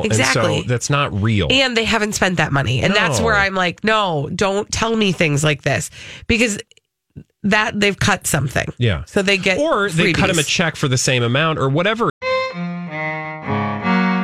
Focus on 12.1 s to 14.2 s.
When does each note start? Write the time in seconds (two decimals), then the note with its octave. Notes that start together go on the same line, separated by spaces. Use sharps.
12.23 C5
12.54 F3
12.90 D#3
13.43 G#2 C#3
13.83 F#3 A#3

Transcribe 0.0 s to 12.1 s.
Exactly. And so that's not real. and they haven't spent that money. And that's where I'm like, no, don't tell me things like this because that they've cut something. yeah. So they get Or they cut him a check for the same amount or whatever